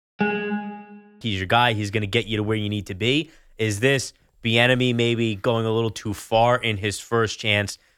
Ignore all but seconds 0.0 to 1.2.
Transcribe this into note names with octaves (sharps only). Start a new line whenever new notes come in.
G#3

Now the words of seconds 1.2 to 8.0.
He's your guy. He's going to get you to where you need to be. Is this Bieniemy maybe going a little too far in his first chance